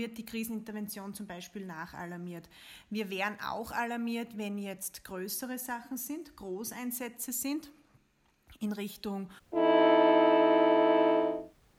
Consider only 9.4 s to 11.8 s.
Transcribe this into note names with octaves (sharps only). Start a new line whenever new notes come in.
F2 D#4 E4 A4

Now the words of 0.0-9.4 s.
wird die Krisenintervention zum Beispiel nachalarmiert. Wir werden auch alarmiert, wenn jetzt größere Sachen sind, Großeinsätze sind in Richtung